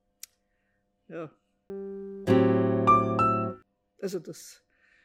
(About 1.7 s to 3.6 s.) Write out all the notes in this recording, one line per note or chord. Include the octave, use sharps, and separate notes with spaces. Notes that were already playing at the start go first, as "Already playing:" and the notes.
Already playing: G3
A2 F#3 C4 G4
D6
E6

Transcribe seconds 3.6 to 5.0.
also das